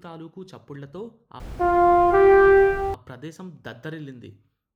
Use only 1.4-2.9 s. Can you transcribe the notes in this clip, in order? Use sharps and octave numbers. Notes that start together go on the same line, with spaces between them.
F4
G4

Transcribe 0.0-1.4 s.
తాలూకు చప్పుళ్ళతో ఆ